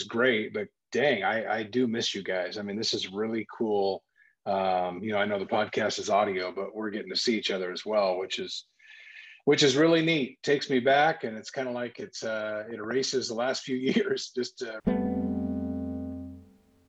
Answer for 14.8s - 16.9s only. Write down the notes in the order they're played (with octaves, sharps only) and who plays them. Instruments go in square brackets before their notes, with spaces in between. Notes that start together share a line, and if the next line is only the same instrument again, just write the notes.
[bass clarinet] F2 [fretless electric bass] G3 A3 B3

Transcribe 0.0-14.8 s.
great. But dang, I, I do miss you guys. I mean, this is really cool. Um, you know, I know the podcast is audio, but we're getting to see each other as well, which is which is really neat. Takes me back, and it's kind of like it's uh, it erases the last few years, just uh,